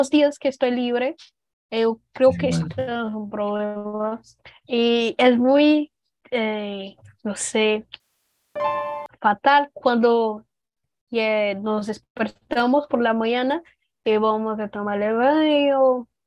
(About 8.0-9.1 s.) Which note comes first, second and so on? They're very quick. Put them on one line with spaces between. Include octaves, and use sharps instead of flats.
D5 C6 A5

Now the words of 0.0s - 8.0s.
los días que estoy libre, yo creo que esto es un problema. Y es muy, eh, no sé,